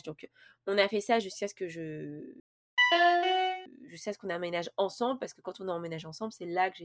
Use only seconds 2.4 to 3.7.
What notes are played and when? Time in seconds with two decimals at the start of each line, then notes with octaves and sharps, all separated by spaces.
2.78 B5
2.91 F4
3.23 F#4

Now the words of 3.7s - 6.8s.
jusqu'à ce qu'on emménage ensemble, parce que quand on emménage ensemble, c'est là que j'ai